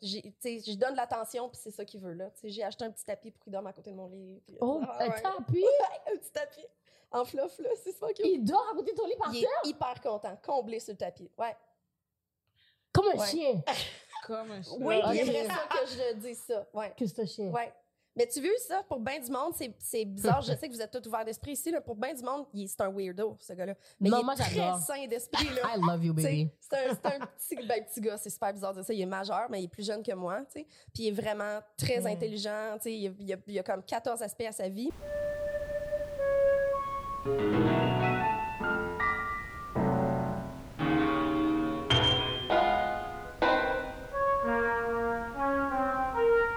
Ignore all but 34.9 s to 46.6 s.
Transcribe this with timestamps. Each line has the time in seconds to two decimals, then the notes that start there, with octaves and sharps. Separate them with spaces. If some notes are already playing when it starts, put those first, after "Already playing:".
35.01 D5
36.17 C#5
36.72 C#6
37.25 C#3
37.39 G#2 B2 G#3
37.53 B2 D#3 E3 A3 B3
37.65 D3 F#3
37.82 B2 F7
38.00 F#4 E5 F#5 D#7
38.20 A5
38.60 F2 F6
39.00 D6 A#6 B6
39.75 F1 C3 F#3
40.79 D#2 C#3
41.90 B2 G7
42.50 G#3 B3 F4
43.42 D#3 C4 B4 C5
44.13 C#5
44.43 A#3
44.82 A#3
45.36 C#4
45.71 C4
46.14 A#4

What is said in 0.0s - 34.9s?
Je donne de l'attention, puis c'est ça qu'il veut. là. J'ai acheté un petit tapis pour qu'il dorme à côté de mon lit. puis- Oh, Ah, ouais. t'as appuyé. un petit tapis en fluff, là. C'est ça qu'il Il dort à côté de ton lit par Il terre? est hyper content, comblé sur le tapis. Ouais. Comme un Ouais. chien. Comme un chien. Oui, Ok. il aimerait ça que je dise ça. Ouais. Que c'est un chien. Ouais. Mais tu veux ça, pour bien du monde, c'est, c'est bizarre. Je sais que vous êtes tous ouverts d'esprit ici. Là. Pour bien du monde, il est- c'est un weirdo, ce gars-là. Mais Non, il est moi, très j'adore. sain d'esprit. Là. I love you, baby. C'est un, c'est un petit, ben, petit gars, c'est super bizarre de dire ça. Il est majeur, mais il est plus jeune que moi. tu sais. Puis il est vraiment très Mm. intelligent. tu sais. Il, y a, il, y a, il y a comme 14 aspects à sa vie,